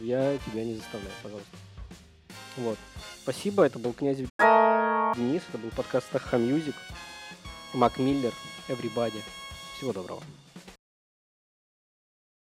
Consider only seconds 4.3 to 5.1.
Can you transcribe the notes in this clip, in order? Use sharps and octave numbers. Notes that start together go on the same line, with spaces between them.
A3 A#4 D#5 G#5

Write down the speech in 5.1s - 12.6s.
Денис, это был подкаст Aha Music. Мак Миллер, Everybody. Всего доброго.